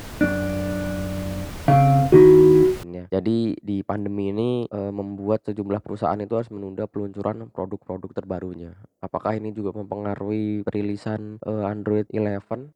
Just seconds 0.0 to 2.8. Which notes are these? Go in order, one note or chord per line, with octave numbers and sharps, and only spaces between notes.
F#2 D4
C#3 C4 F5
D#2 D#3 E4 F#4